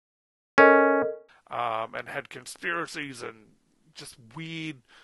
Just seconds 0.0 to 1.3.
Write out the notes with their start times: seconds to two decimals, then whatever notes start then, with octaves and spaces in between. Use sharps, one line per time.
0.58 C#4 A4 A#4 D#5